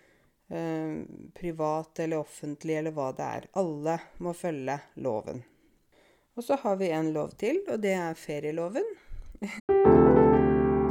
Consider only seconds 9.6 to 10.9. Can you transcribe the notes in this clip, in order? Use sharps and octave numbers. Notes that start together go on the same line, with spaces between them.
G4
D2 C3 F3 A4
A4
B4
A4
G4